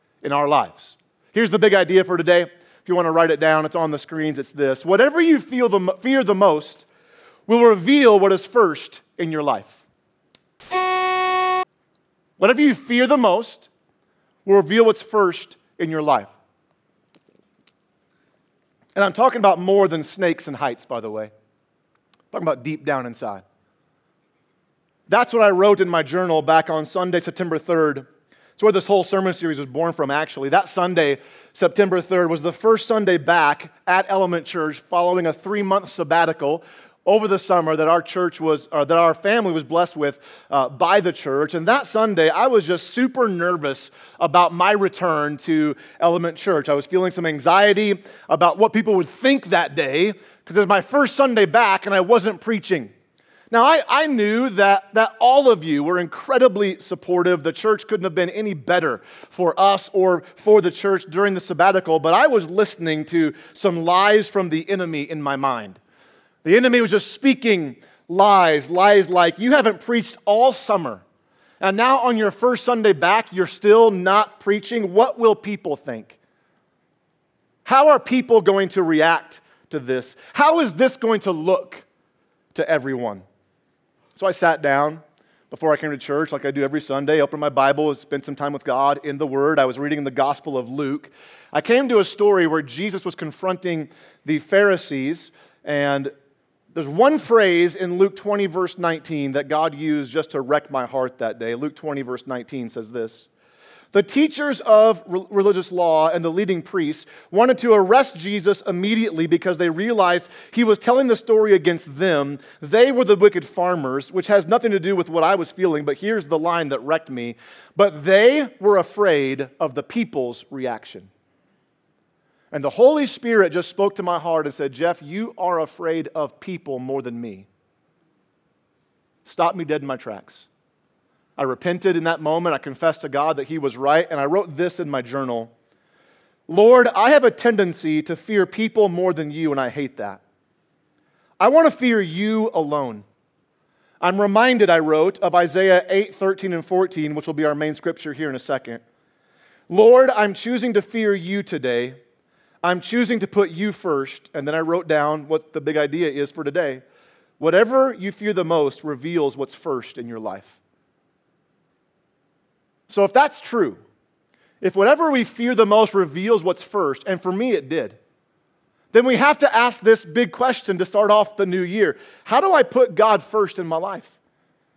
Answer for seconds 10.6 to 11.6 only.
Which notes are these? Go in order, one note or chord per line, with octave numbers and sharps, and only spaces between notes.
F#4